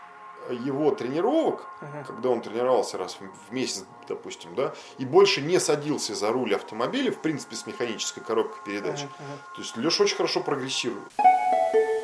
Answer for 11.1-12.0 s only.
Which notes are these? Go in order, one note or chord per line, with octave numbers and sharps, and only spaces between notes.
G#5
F#5
E5
A4